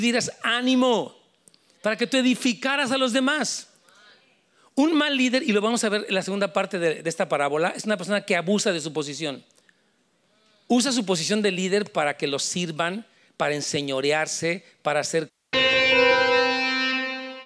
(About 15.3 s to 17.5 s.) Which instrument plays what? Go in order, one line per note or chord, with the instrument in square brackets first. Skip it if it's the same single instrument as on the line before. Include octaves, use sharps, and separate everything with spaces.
[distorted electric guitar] C4 [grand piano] C5
[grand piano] C5
B4
B4